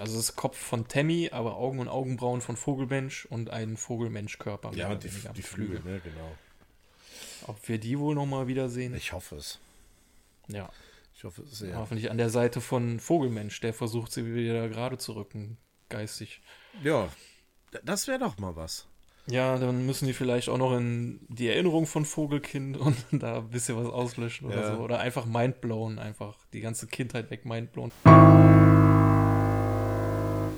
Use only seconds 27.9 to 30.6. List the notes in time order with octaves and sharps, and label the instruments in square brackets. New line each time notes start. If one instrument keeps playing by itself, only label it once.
[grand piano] G#1 E4 C#6